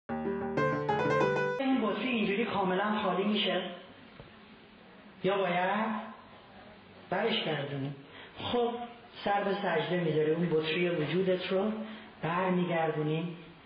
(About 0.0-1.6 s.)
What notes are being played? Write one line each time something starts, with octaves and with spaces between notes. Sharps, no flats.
D#2
G3
D#2
D3 C5
D3
F1 G#4
B4
D3
C5
G3 B4
B4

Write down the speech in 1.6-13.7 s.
این بطری اینجوری کاملا خالی میشه؟ یا باید برش گردونیم. خب سر به سجده می‌ذاره اون بطری وجودت رو برمیگردونیم.